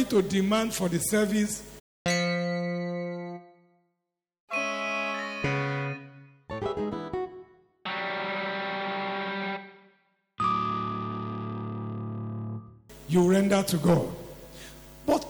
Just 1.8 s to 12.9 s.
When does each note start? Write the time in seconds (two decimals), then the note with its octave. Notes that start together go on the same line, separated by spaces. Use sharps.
2.06 F3 B6 C#7
4.51 G#3 C#4 E5 C#6 D#7
5.14 A6 A#6
5.44 C#3 B3 A#6
6.50 A2 C#5 A5
6.62 G4 G#4 B4 C#5 E5
6.77 G#3 D#4 G#4
6.91 E3 B3 D4 E4
7.14 F#4
7.86 F#3 G3
10.40 A2 F#3 D6 D#6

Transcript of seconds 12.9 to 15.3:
you render to God. But